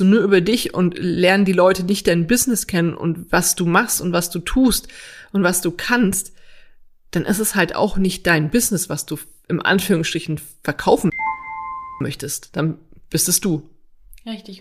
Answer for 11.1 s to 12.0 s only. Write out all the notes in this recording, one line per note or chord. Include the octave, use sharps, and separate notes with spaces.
C7
A5
C6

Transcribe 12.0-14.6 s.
möchtest. Dann bist es du. Richtig,